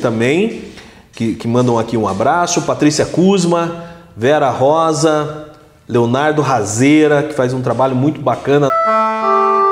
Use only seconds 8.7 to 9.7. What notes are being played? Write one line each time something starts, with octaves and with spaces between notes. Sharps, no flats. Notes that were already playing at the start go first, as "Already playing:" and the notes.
Already playing: E5
A3
G4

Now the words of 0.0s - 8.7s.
também, que, que mandam aqui um abraço. Patrícia Kuzma, Vera Rosa, Leonardo Razeira, que faz um trabalho muito bacana